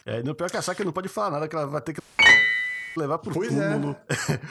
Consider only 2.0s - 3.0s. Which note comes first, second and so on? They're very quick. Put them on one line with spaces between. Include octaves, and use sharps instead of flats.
C#7 F#7 A#6 B6